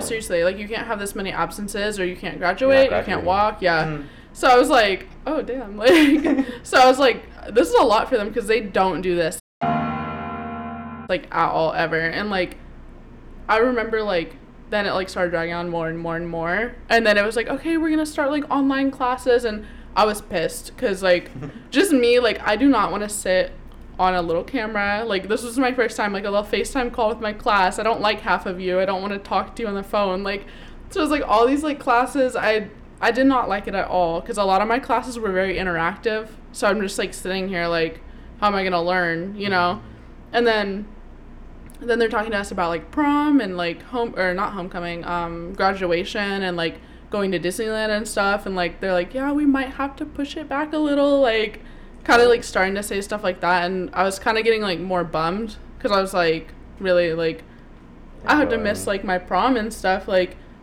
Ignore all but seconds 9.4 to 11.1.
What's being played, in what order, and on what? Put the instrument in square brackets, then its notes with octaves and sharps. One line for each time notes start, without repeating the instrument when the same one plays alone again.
[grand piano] F1 D#2 D#3 F5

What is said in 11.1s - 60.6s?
like at all ever. And like, I remember like then it like started dragging on more and more and more, and then it was like, okay, we're gonna start like online classes, and I was pissed because like just me like I do not want to sit on a little camera. Like this was my first time like a little FaceTime call with my class. I don't like half of you. I don't want to talk to you on the phone. Like so it was like all these like classes I I did not like it at all because a lot of my classes were very interactive. So I'm just like sitting here like how am I to learn, you know? And then then they're talking to us about like prom and like home or not homecoming, um graduation and like going to Disneyland and stuff and like they're like, "Yeah, we might have to push it back a little." Like kind of like starting to say stuff like that and I was kind of getting like more bummed cuz I was like really like I had to miss like my prom and stuff like